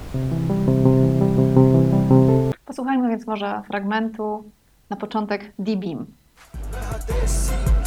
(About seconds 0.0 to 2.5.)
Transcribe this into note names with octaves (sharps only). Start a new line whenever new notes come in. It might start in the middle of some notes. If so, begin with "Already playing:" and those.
C3
E3
G3
C3
C3
E3
G3
C3
C3
E3
G3
C3
A4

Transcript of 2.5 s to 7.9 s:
Posłuchajmy więc może fragmentu na początek D-Beam. Mehadesi,